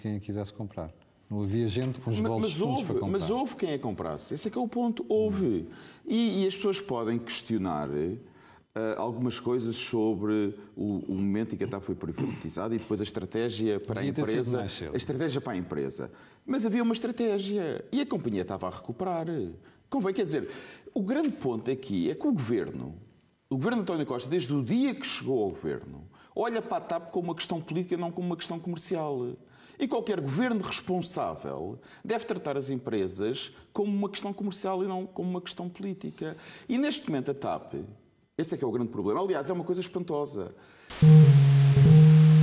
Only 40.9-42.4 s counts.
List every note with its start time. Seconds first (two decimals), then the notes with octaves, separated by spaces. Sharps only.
41.02 D#3
41.23 C#3
41.76 C#3
41.85 D#3